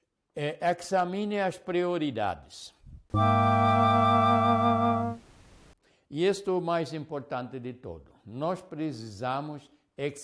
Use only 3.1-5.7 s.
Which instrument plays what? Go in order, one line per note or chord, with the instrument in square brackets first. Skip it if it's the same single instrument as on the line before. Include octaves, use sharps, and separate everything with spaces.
[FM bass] G#2 [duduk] A#3 [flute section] E5 G5 D6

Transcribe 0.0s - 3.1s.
é, examine as prioridades.